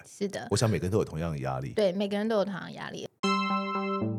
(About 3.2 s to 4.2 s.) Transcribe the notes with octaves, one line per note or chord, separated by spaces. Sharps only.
G3 C6 E6
G3
G3
A2